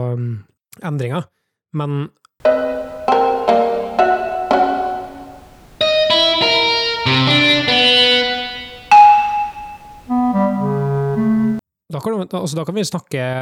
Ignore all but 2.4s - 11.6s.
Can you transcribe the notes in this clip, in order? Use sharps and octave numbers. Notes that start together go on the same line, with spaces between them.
C4 B4 D#5
C4 A#4
G3 A#3
F#4 E5
C#4 F#4
D#5
E4
A#4
C3
D4
B3
G#5
B3
G3
C#3
A3